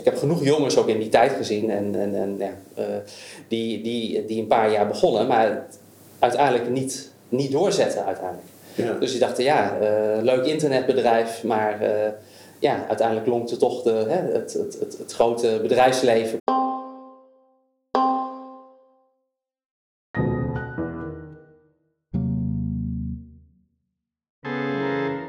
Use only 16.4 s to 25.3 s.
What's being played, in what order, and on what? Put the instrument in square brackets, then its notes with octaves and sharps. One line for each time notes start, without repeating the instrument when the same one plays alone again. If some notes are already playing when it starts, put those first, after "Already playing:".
[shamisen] C4
C4
[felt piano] D#1 C#2 B2 D#6 A#6
F#6
E2
D#3
[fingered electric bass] D#2 C3 F#3 A#3
[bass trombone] C#3 [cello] B3 [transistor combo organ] G#4 A4 C5
[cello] E3 A#4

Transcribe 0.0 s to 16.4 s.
Ik heb genoeg jongens ook in die tijd gezien en, en, en ja, eh, die, die, die een paar jaar begonnen, maar uiteindelijk niet, niet doorzetten uiteindelijk. Ja. Dus die dachten, ja, eh, leuk internetbedrijf, maar eh, ja, uiteindelijk lonkte toch de, hè, het, het, het, het grote bedrijfsleven.